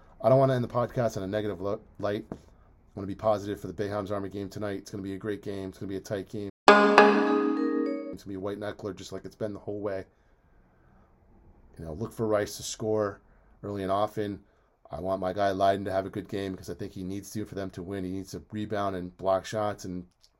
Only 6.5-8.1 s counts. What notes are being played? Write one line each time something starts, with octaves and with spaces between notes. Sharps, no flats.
G#3 C#4
A#3
G#3 C#4
D#4
G#4
A#4
C#5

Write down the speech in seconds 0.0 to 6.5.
I don't want to end the podcast on a negative light. I want to be positive for the Boeheim's Army game tonight. It's going to be a great game. It's going to be a tight game.